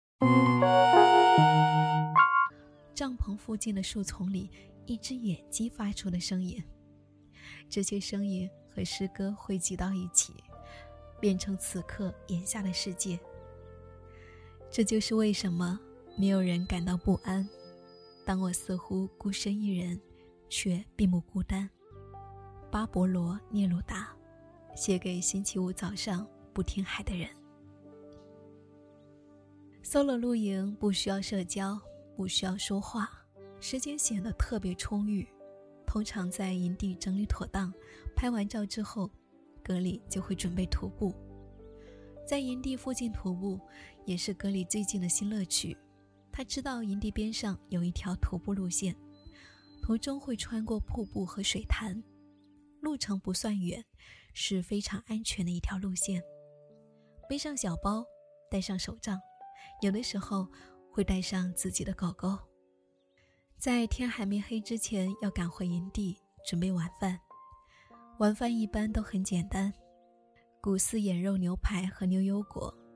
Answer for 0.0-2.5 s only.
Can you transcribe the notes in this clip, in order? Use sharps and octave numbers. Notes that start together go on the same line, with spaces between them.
B2 C4 C6
A#4 C#5 F#5
F4 G#4
D#3
C6 C#6 F6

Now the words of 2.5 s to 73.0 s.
帐篷附近的树丛里一只野鸡发出的声音。这些声音和诗歌汇集到一起，变成此刻眼下的世界。这就是为什么没有人感到不安。当我似乎孤身一人，却并不孤单。巴勃罗·聂鲁达，写给星期五早上不听海的人。solo 露营不需要社交，不需要说话，时间显得特别充裕。通常在营地整理妥当，拍完照之后，格里就会准备徒步。在营地附近徒步，也是格里最近的新乐趣。他知道营地边上有一条徒步路线，途中会穿过瀑布和水潭，路程不算远，是非常安全的一条路线。背上小包，带上手杖，有的时候会带上自己的狗狗。在天还没黑之前，要赶回营地准备晚饭。晚饭一般都很简单。古丝眼肉牛排和牛油果、